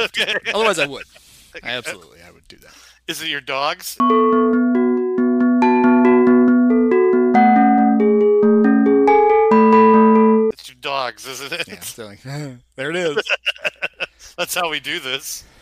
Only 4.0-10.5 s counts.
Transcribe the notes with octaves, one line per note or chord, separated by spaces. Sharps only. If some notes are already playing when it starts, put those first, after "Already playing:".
Already playing: B3 C#6
A4
B3
B3
F#4
F#4
B3
B3
F#4 A5
B3
F#4
B3
B3
A4
F#4
B3
A3 F#5
C#4
A3
G#4
G#4
A3
C#4
G#4
A4 G#5
A4
A3 B5
A4 B5
A3
A4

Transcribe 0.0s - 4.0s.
Have to. Otherwise, I would. I absolutely, I would do that. Is it your dogs?